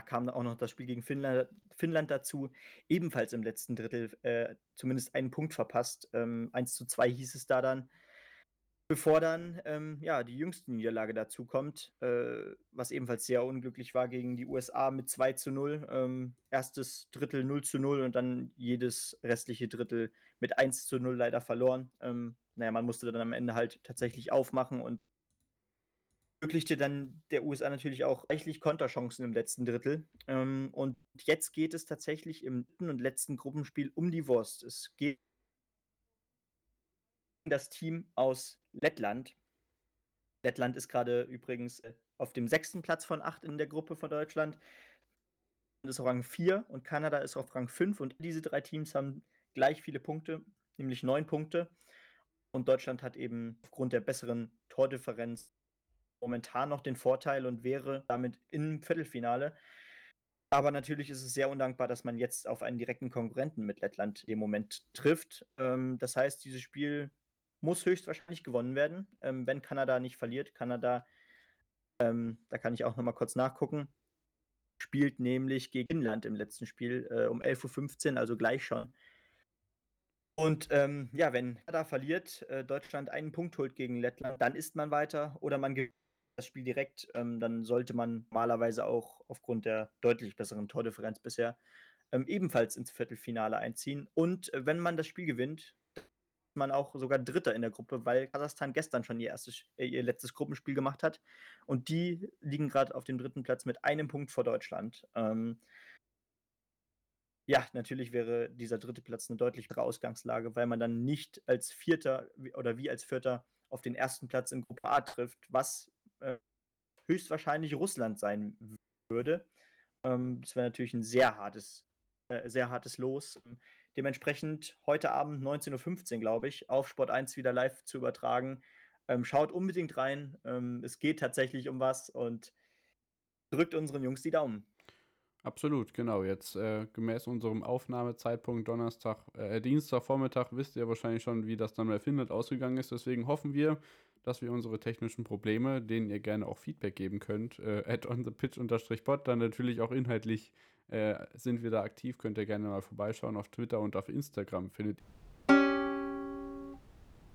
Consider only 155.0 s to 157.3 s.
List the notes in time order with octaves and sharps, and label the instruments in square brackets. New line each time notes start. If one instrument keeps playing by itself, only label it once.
[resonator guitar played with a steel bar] C#4 G4